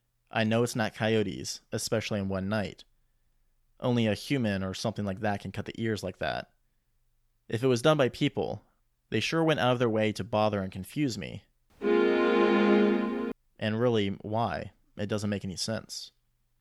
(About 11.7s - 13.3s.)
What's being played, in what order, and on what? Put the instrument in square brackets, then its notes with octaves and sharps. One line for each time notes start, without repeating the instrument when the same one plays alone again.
[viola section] G#3 A#3 C4 F4